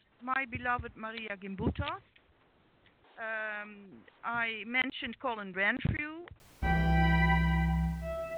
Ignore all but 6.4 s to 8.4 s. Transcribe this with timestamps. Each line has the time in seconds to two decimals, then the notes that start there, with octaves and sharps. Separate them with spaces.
6.62 C2 E3 G5 B5
8.02 E5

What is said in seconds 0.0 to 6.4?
my beloved Maria Gimbutas um, I mentioned Colin Renfrew.